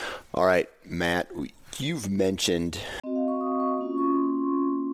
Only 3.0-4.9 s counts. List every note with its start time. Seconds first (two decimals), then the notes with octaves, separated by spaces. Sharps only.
3.04 C4 F#4 D#5
3.16 F5
3.28 C#6
3.41 D#6
3.60 C#6
3.78 A#3 C#4 F4 C#6
3.98 C#6
4.16 C6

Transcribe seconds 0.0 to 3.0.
All right, Matt, you've mentioned